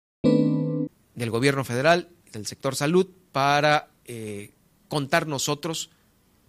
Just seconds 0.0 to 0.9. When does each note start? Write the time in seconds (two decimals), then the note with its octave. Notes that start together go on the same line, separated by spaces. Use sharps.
0.24 D#3 A3 B3 C4 D4 B4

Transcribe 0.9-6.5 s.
del gobierno federal, del sector salud, para eh, contar nosotros